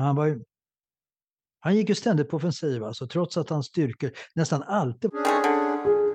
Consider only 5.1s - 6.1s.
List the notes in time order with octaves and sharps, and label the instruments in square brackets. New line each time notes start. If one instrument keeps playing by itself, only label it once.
[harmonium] C#4 D4 G#4
[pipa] D#3 G#3 A3
D3
[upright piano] G#4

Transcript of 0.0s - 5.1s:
Han var ju han gick ju ständigt på offensiv, alltså, trots att hans styrkor nästan alltid